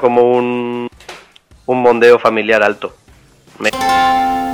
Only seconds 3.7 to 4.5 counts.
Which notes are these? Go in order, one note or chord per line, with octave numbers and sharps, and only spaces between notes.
C4
A4
F4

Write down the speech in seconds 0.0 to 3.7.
como un, un mondeo familiar alto. Me